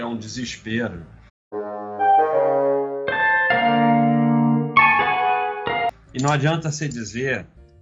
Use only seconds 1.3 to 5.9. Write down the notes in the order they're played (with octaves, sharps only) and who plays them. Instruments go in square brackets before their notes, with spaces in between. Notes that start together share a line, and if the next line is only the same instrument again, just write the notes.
[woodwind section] G#2
G5
D#3
C#3
[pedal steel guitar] C5 A5
D3 A#3 A#4 F5
G#5 A5 C#6
G#4 B4 F#5 G#5
A#4 F5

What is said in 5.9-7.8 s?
E não adianta você dizer,